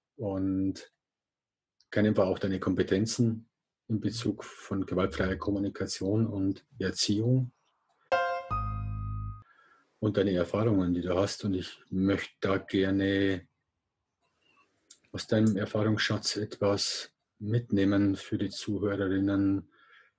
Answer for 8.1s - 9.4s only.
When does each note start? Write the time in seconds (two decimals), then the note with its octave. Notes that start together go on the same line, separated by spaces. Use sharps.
8.12 C5 F5
8.51 G#1 D#6